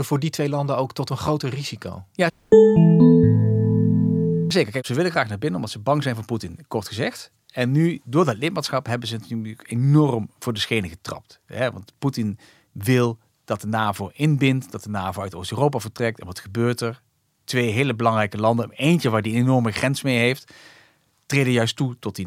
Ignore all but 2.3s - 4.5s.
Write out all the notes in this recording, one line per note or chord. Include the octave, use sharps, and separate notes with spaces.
G#3 A4
E3
B3
A2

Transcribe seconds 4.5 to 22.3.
zeker. Kijk, ze willen graag naar binnen omdat ze bang zijn voor Poetin, kort gezegd. En nu, door dat lidmaatschap, hebben ze het natuurlijk enorm voor de schenen getrapt. Hè? Want Poetin wil dat de NAVO inbindt, dat de NAVO uit Oost-Europa vertrekt. En wat gebeurt er? Twee hele belangrijke landen, eentje waar die een enorme grens mee heeft, treden juist toe tot die